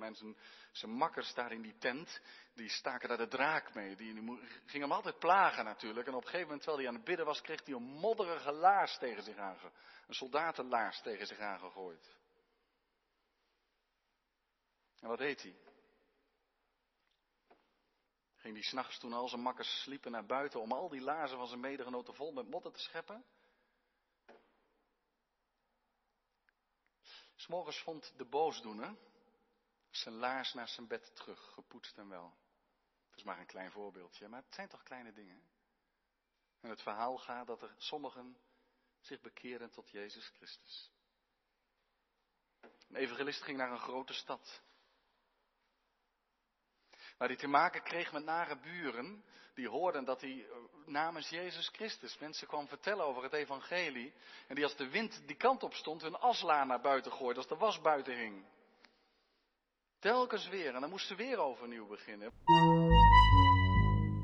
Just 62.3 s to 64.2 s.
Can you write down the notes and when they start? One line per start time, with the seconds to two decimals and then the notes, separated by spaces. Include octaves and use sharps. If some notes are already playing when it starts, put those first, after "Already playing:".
62.47 E3 A#5
62.89 G#1 A#5
63.11 B5
63.31 F#2 B5
63.73 G#1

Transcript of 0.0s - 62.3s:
En zijn, zijn makkers daar in die tent, die staken daar de draak mee. Die, die gingen hem altijd plagen natuurlijk. En op een gegeven moment, terwijl hij aan het bidden was, kreeg hij een modderige laars tegen zich aange, Een soldatenlaars tegen zich aangegooid. En wat deed hij? Ging hij s'nachts toen al zijn makkers sliepen naar buiten om al die laarzen van zijn medegenoten vol met modder te scheppen? S'morgens vond de boosdoener zijn laars naar zijn bed terug, gepoetst en wel. Dat is maar een klein voorbeeldje, maar het zijn toch kleine dingen. En het verhaal gaat dat er sommigen zich bekeren tot Jezus Christus. Een evangelist ging naar een grote stad. Waar hij te maken kreeg met nare buren, die hoorden dat hij eh, namens Jezus Christus mensen kwam vertellen over het evangelie. En die als de wind die kant op stond, hun asla naar buiten gooide, als de was buiten hing. Telkens weer, en dan moesten ze weer overnieuw beginnen.